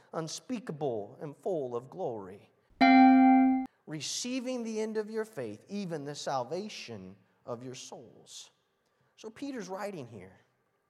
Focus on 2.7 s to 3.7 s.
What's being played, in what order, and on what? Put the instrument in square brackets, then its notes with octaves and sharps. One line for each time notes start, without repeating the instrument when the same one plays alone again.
[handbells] C4 F5 G5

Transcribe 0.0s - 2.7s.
unspeakable and full of glory,